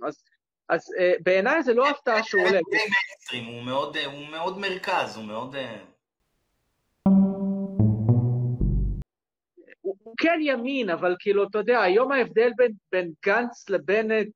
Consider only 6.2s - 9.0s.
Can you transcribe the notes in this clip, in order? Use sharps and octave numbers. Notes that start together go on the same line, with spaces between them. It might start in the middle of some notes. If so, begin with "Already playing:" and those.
G3
A2
B2
G1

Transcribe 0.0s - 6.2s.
אז אז uh, בעיניי זה לא הפתעה שהוא עולה. הוא מאוד, אה, הוא מאוד מרכז, הוא מאוד...